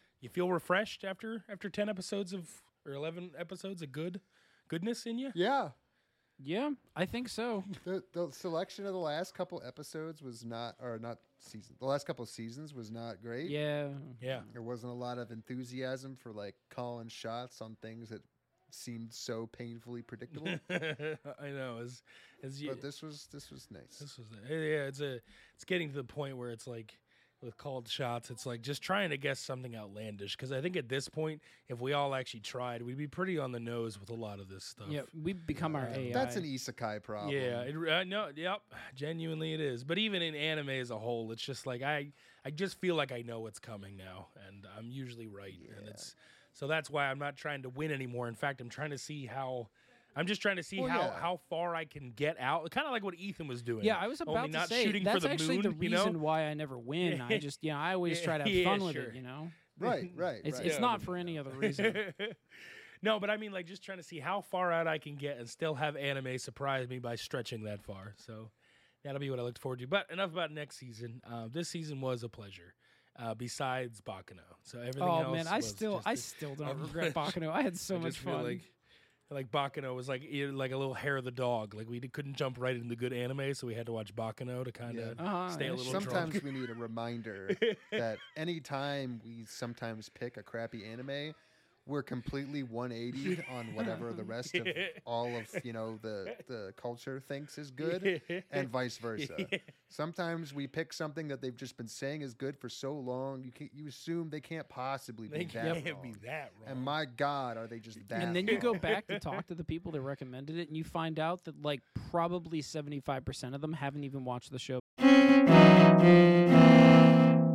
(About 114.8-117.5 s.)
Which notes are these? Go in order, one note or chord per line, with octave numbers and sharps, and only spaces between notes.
C4 C#4
E3 F#3 D#4
F3
E3 A#3 C4